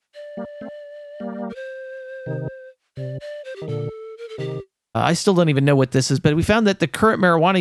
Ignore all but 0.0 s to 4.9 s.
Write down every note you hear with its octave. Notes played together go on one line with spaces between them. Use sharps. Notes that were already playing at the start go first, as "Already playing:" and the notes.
D5
G3 A#3
A3 C4
G3 A#3
A#4
C5
C3 D#3
C3 D5
D5
C5
G4
D#3
A#2 D3 A4
A#4
A4
C3 D#3 G4